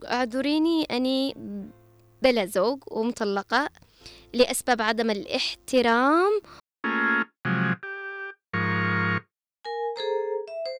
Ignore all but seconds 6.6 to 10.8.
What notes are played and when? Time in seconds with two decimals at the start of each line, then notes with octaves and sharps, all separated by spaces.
6.84 A3 A#3 C#4 F4 G#4
7.45 C3 F3 F#3 G#3
7.83 G4
8.53 G#2 F3 A#4 C#6
9.65 A#4 G#5
9.96 G#4 A4 C5 A#5
10.48 E5
10.66 C5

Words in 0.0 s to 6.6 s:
أعذريني أني بلا زوج ومطلقة لأسباب عدم الاحترام